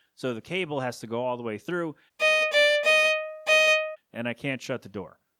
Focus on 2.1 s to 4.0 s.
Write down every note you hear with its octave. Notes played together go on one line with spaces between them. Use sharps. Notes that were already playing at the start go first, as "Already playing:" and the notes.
D#5
D5
D#5
D#5